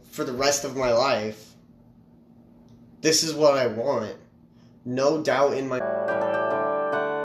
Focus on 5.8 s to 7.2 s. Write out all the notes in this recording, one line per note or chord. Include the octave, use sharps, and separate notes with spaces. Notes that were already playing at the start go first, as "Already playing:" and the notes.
Already playing: A2 E3 G3 A3 E4 F#4
A2 E3 G3 G4
A4
G4
D3 G3
D3 A3 F#5